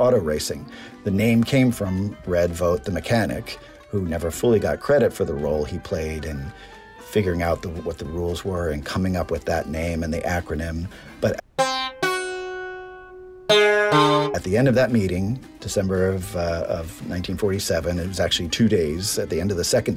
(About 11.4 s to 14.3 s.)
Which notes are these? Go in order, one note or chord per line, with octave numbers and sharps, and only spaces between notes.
C4
F#4
G#3
D3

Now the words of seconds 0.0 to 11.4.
Auto Racing. The name came from Red Vogt, the mechanic, who never fully got credit for the role he played in figuring out the, what the rules were and coming up with that name and the acronym. But